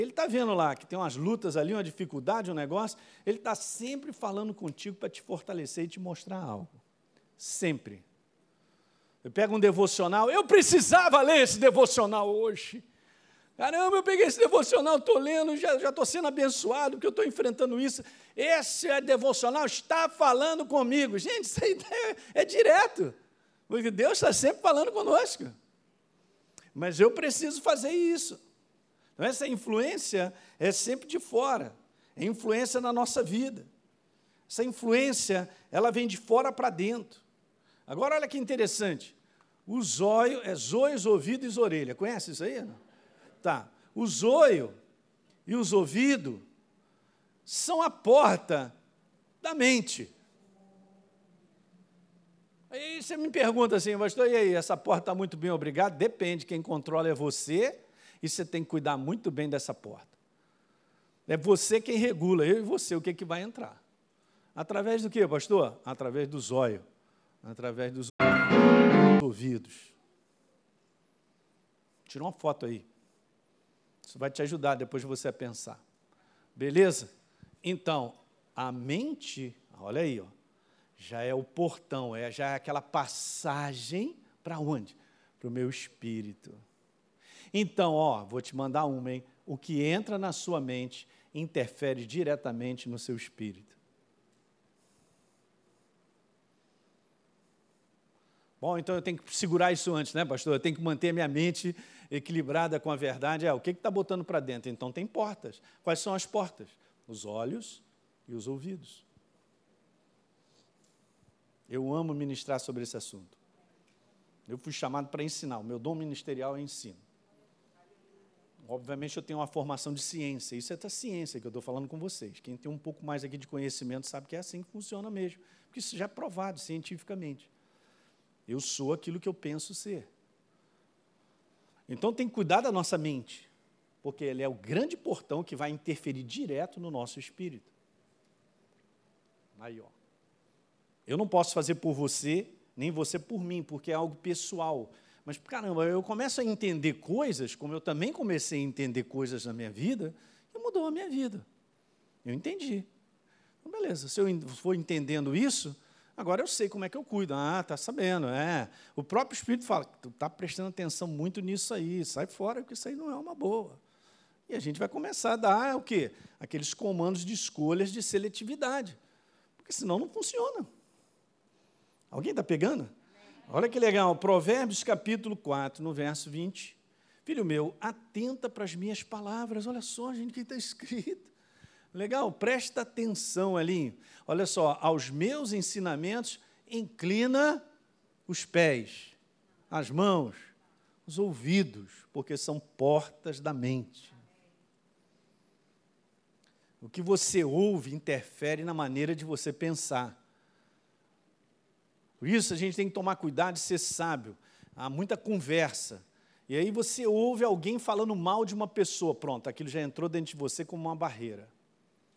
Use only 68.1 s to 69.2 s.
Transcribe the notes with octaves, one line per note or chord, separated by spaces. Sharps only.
C#2 G2 C3 E5 F6 C7
F6 C7
F3 G#3 A#3 B3 C#4
D3 G3 F4